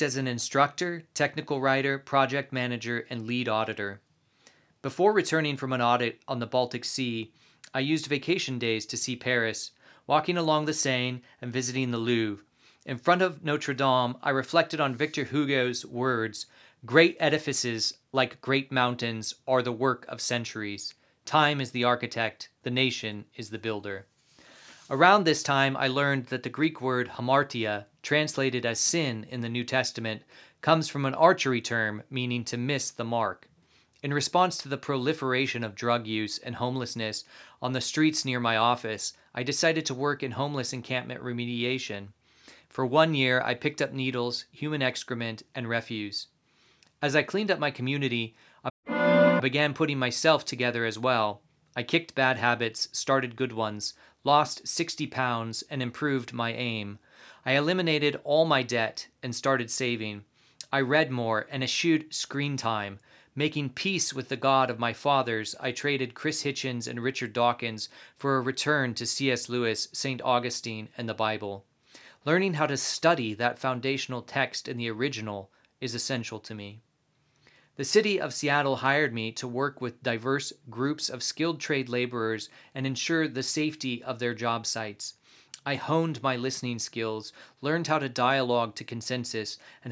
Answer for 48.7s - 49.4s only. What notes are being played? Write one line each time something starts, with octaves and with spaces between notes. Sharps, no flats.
F3 B3 C4 D4 F4 C5